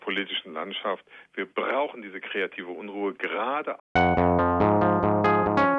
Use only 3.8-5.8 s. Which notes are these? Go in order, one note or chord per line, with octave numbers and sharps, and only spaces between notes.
F2 F#5
F2
F3
G#2
F3
G#2
F3 G#4
G#2
C#4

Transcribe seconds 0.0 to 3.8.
politischen Landschaft. Wir brauchen diese kreative Unruhe gerade